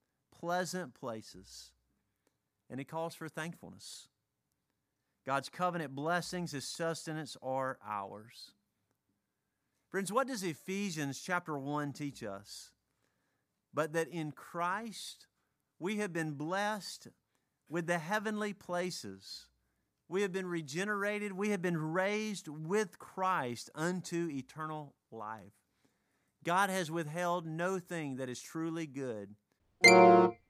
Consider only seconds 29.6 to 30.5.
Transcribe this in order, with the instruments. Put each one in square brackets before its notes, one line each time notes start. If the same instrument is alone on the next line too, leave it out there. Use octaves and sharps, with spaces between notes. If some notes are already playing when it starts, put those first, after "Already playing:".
[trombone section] A2 F4 [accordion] F#3 [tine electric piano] A#4 F5 [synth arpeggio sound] C7 D7